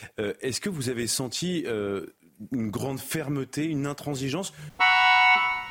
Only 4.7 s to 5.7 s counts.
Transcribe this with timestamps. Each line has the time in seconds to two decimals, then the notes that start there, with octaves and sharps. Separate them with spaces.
4.80 F#5 A#5 B5 C#6 E6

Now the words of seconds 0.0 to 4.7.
est-ce que vous avez senti une grande fermeté, une intransigeance,